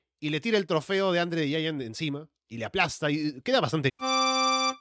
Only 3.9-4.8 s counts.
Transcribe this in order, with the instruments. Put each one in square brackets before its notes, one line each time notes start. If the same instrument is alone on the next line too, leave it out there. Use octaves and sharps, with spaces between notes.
[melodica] C4 [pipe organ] D6